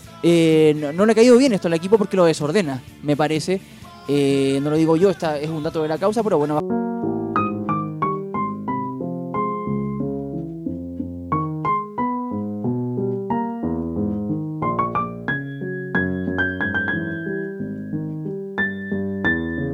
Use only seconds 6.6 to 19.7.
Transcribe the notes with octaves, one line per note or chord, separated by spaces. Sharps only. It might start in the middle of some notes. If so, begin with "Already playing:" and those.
Already playing: F#3
A#3
A1
G#2 D#6
D#3 D6
G3 C#6
G#1 C6
C3 B5
F3
G#3 C6
C#2
C#3
E3
F2
F2
D#3 C#6
G#3 C6
B3 B5
G#2
B2
G3
A#3 A#5
E2
G#2
D#3
A#1 C6
C#6
A#1 D6
C#3 G#6
F#3
F#2 G#6
F#2
G6
G#2 G#6
G6
E3 G#6
G3
G#1
D#3
G3
G2 A6
G2
E2 A6
C#3